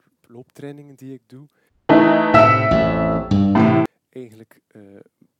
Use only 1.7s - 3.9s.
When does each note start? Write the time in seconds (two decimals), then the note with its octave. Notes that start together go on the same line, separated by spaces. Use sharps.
1.89 E3 A3 D#4
2.34 A2 C3 E5 E6
2.71 A1 F2
3.31 G2
3.55 A2 C3 D#3 E3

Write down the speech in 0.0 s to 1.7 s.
looptrainingen die ik doe,